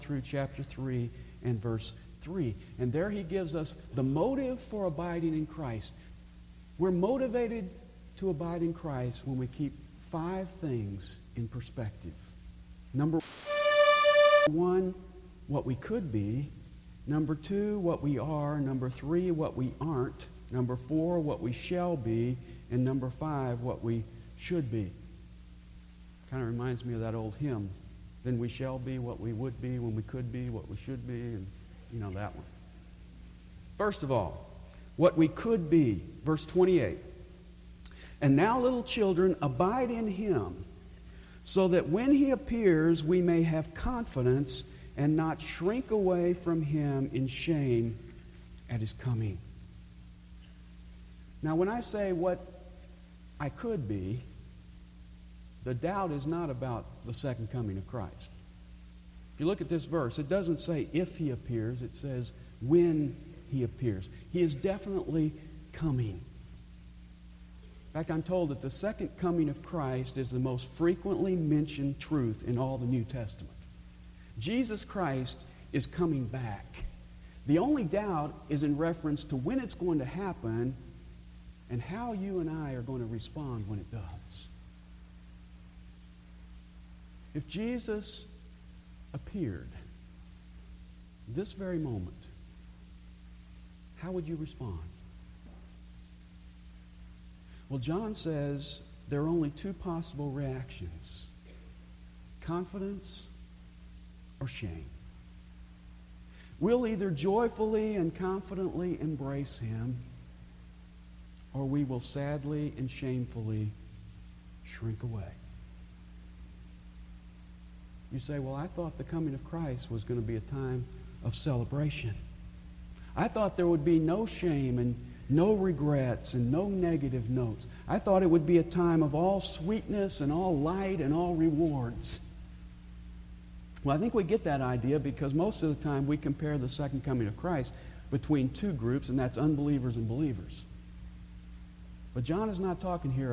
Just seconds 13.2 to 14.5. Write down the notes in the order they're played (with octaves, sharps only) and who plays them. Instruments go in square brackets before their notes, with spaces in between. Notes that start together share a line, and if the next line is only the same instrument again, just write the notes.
[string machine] D5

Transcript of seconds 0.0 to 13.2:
through chapter 3 and verse 3. And there he gives us the motive for abiding in Christ. We're motivated to abide in Christ when we keep five things in perspective. Number